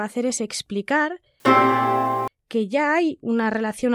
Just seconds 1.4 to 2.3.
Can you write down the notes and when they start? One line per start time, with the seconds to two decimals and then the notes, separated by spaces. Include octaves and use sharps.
1.45 A#2 A3 C4 E4 G4